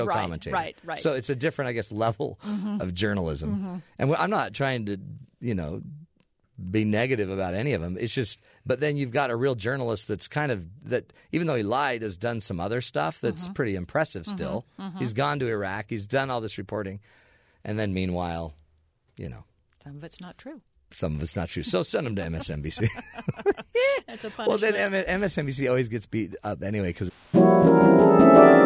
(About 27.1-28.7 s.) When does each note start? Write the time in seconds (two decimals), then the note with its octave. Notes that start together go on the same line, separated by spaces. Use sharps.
27.34 F3 G3 A#3 E4 F#4 C#5
27.62 E3 C#4 A#4
27.81 G3 C4 E4
27.99 C#4 G#4 A4
28.19 A3 C4 C#4 D#4 E4 E5
28.34 D#4 F#4 G#4 A#4 D5 E5